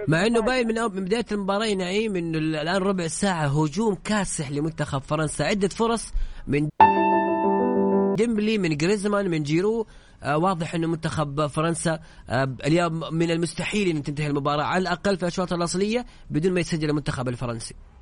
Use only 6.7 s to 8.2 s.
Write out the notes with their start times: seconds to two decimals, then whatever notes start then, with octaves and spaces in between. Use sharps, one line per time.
6.80 G3 A5
6.96 E4
7.12 E4
7.28 E4
7.44 G3
7.60 B3
7.76 G3
7.92 G3